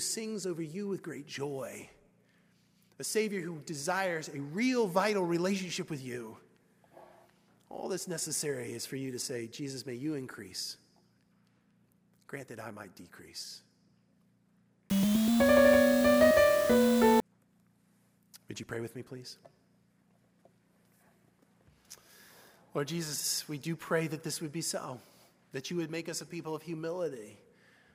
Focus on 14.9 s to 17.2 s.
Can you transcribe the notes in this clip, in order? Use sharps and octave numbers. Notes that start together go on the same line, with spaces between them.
G3
G#3
A3
A#3
B3 C#5
D5
C#5
D5
C#5
D5
D#5
D5
A#3 B4
A4